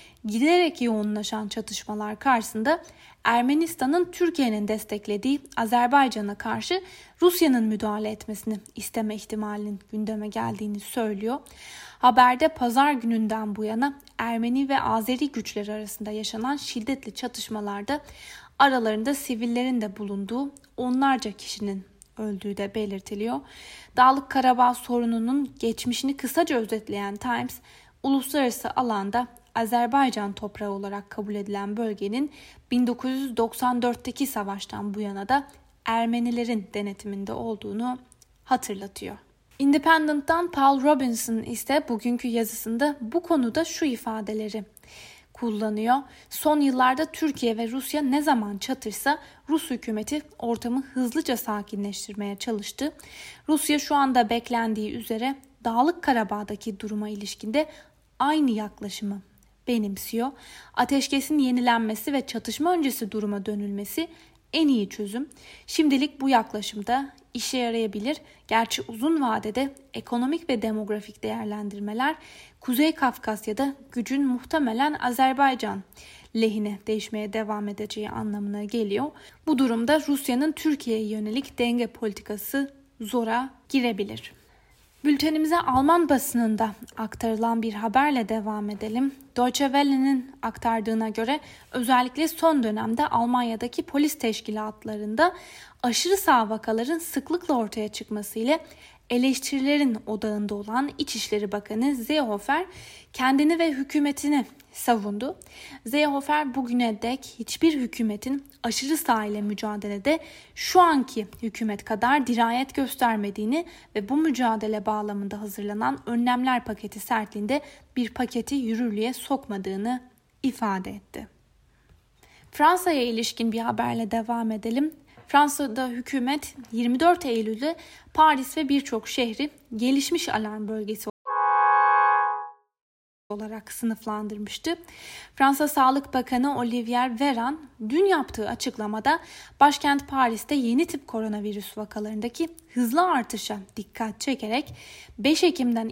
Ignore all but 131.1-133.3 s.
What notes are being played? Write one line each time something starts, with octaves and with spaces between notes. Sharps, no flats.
G#4 B4 C5 G#5 C#6